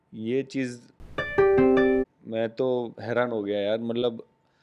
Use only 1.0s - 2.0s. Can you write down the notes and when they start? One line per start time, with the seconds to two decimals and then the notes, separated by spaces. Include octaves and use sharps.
1.18 D5
1.38 G4
1.58 C4
1.77 D5